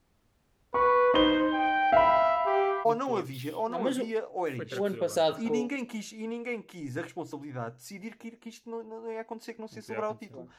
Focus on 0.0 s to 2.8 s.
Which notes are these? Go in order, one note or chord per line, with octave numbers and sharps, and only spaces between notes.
B4 C#6
D#4 C5 G7
G5
E5 F5 B5
G4